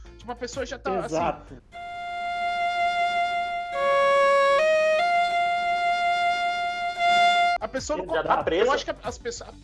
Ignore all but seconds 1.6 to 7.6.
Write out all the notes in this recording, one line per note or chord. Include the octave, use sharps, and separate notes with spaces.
F5
C#5
D#5
F5
F5
F5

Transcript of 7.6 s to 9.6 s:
A pessoa não Já tá presa. Eu acho que as pessoas.